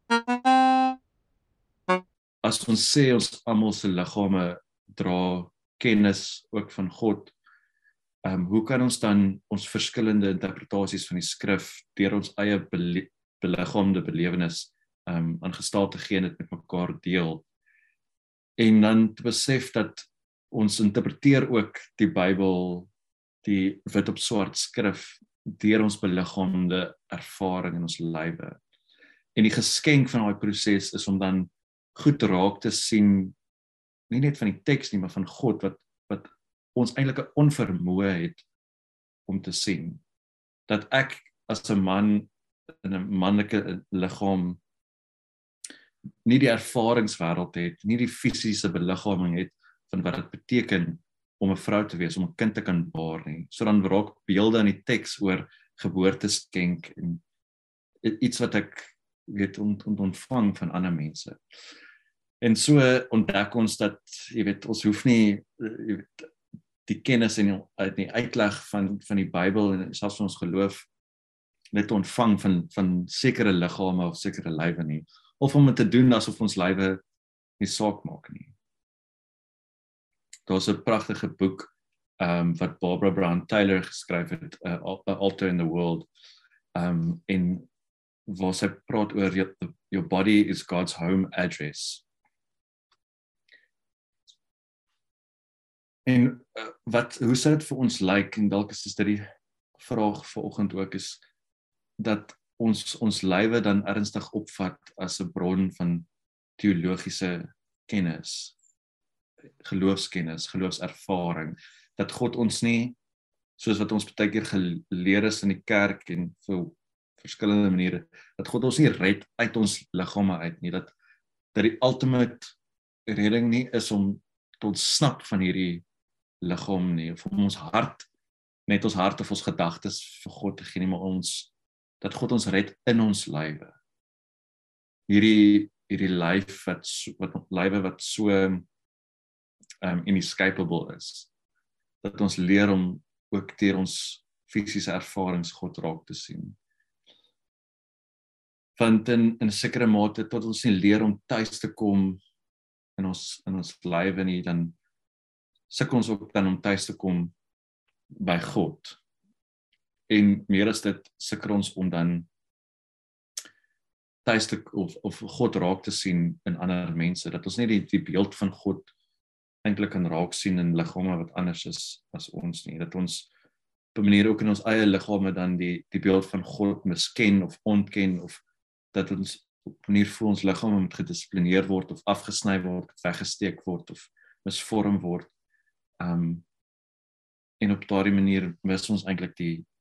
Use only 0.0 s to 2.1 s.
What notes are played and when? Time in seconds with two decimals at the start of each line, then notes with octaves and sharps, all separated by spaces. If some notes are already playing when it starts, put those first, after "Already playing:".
0.10 A#3
0.28 B3
0.45 C4
1.89 F#3